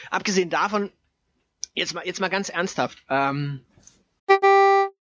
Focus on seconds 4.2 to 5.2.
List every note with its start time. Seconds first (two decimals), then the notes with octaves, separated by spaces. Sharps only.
4.29 G4
4.43 G4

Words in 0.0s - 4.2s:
Abgesehen davon, jetzt mal, jetzt mal ganz ernsthaft, ähm,